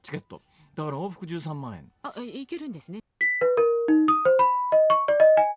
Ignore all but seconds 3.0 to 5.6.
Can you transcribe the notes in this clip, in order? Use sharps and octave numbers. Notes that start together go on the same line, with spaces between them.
B6
B4
A#4
D#4
D#6
C5
B5
D#5
C#6
D5
D#5
G#5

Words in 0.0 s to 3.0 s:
チケット だから往復13万円。あえ行けるんですね。